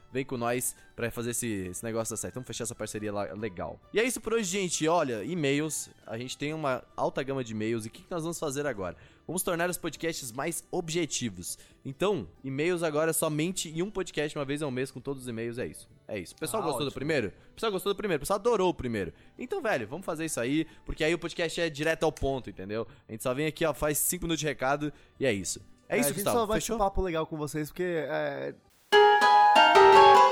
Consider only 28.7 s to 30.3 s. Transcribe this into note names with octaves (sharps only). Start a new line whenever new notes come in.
G#4 A#4
B4 D#5 G#5
D#4 F5 A5
G4 A4 A#4 D#5
G4 A4 C#5 G#5
B4 C5